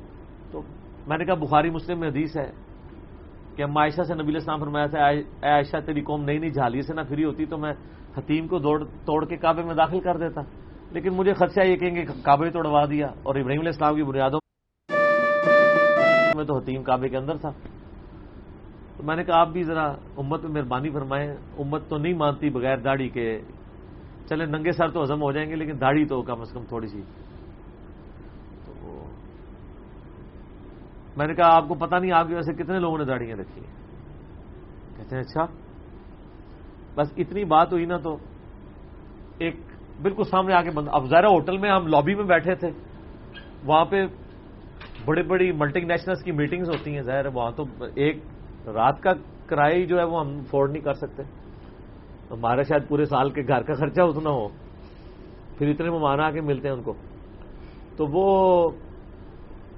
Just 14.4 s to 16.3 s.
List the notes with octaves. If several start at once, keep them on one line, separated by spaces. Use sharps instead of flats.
D5
D5
E5